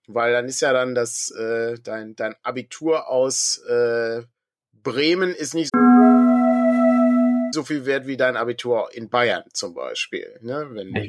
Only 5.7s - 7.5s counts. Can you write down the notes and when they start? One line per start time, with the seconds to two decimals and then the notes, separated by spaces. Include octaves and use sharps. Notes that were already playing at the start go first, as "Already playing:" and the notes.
5.74 B3 G#4
6.00 E5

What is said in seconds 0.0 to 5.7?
weil dann ist ja dann das äh, dein dein Abitur aus äh, Bremen ist nicht